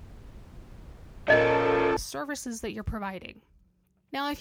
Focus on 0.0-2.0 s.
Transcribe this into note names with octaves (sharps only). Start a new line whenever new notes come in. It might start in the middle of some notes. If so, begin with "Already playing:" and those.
A#2 F3 C#4 A4 A#4 D5 D#5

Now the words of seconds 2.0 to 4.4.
services that you're providing. Now, if